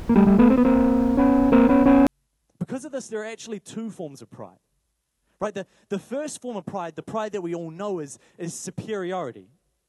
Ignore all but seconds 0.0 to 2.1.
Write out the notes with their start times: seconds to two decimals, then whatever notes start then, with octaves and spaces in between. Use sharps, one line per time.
0.09 A#3
0.16 G3 A3
0.26 G3 A3
0.38 A3 B3
0.50 C4
0.57 B3
0.65 A#3 C4
1.17 B3 C#4
1.52 A#3 C4
1.69 B3 C#4
1.86 B3 C#4